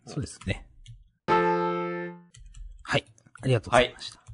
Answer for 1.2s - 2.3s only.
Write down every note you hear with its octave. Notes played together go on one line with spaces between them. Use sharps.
F3 A4 E6